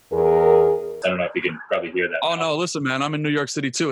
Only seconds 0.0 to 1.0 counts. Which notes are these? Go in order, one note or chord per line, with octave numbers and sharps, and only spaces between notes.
E2 G#4 A#4